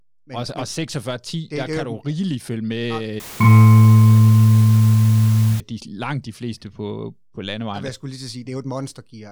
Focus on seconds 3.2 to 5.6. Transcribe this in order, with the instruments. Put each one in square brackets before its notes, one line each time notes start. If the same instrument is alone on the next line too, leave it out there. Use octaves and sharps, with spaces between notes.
[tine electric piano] A2 A3 C6 C#7